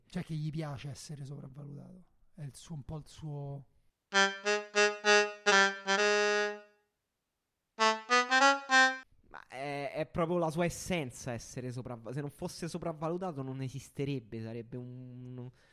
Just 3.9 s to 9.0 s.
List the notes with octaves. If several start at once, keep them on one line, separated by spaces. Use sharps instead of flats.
G3
G#3
G#3
G#3
G#3
G3
G3
G#3
A3
B3
C4
C#4
C4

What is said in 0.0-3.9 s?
Cioè che gli piace essere sopravvalutato. È il suo, un po' il suo...